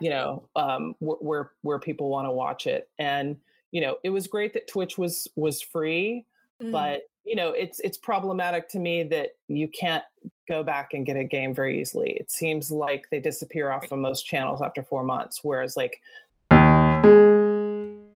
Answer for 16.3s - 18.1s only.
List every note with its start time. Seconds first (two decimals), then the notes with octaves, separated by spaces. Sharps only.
16.51 D#2
17.04 G#3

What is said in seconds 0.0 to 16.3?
you know um, where where people want to watch it. And you know, it was great that Twitch was was free, mm. but you know, it's it's problematic to me that you can't go back and get a game very easily. It seems like they disappear off of most channels after four months, whereas like